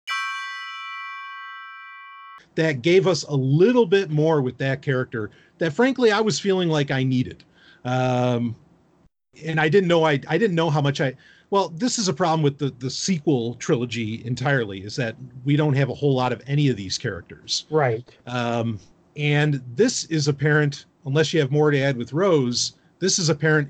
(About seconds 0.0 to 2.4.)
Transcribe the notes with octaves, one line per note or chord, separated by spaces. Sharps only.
C#6 E6 G6 B6 D7 F#7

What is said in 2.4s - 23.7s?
that gave us a little bit more with that character that frankly I was feeling like I needed. Um, and I didn't know I I didn't know how much I well, this is a problem with the the sequel trilogy entirely is that we don't have a whole lot of any of these characters. Right. Um, and this is apparent unless you have more to add with Rose this is apparent